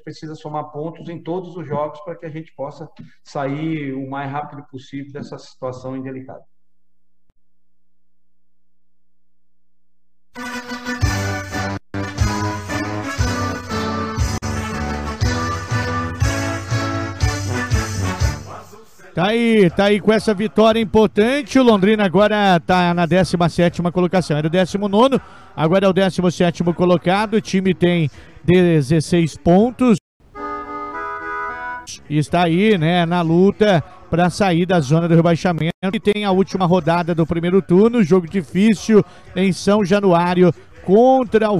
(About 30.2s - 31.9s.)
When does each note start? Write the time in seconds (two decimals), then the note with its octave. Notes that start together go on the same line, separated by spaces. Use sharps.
30.35 B3 D4 G#4
30.63 B3 D4 G#4
30.92 E4 G#4 B4 E5
31.20 E4 G#4 B4 E5
31.49 B3 E4 B4 F#5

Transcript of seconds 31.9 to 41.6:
e está aí, né, na luta para sair da zona do rebaixamento. E tem a última rodada do primeiro turno, jogo difícil em São Januário contra o